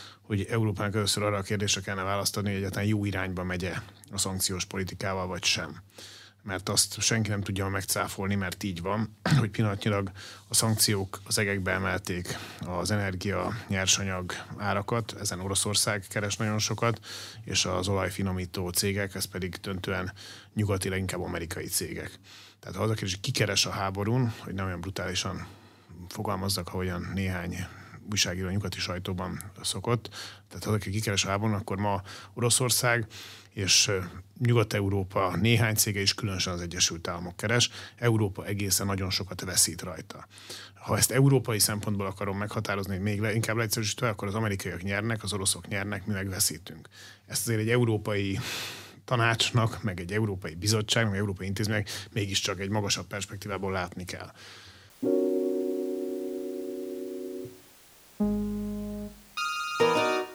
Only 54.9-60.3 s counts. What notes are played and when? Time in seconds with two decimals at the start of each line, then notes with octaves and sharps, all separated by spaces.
55.03 C4 D4 F4 F#4 A#4 C#5
58.20 G#1 G#3
59.37 D#6 F6
59.80 E3 B3 A#4 D5
59.95 D#4 F#4 D5